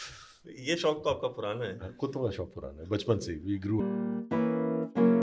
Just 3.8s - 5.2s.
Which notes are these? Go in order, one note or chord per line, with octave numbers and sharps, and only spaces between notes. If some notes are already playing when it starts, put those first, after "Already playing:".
Already playing: A#2 G3 A#3
E3 A#3 C#4 E4 B4
C#3 F#3 A#3 C#4 E4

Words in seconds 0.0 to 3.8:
ये शौक तो आपका पुराना है। कुत्तों का शौक पुराना है। बचपन से वी ग्रू